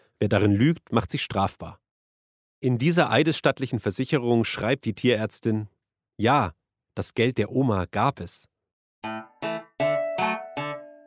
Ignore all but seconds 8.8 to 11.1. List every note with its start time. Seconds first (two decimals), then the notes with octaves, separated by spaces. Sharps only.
9.04 A2
9.42 E3 A3
9.80 D3 E5
10.18 F#3 A3
10.57 D3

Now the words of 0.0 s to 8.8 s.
Wer darin lügt, macht sich strafbar. In dieser eidesstattlichen Versicherung schreibt die Tierärztin: Ja, das Geld der Oma gab es.